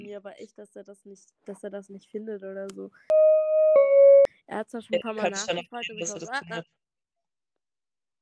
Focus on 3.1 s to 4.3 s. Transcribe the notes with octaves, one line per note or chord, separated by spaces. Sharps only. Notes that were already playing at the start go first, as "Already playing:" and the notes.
Already playing: D#5
C#5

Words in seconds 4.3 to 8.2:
Er hat zwar schon ein paar Mal nachgefragt, aber ich das ah, findet.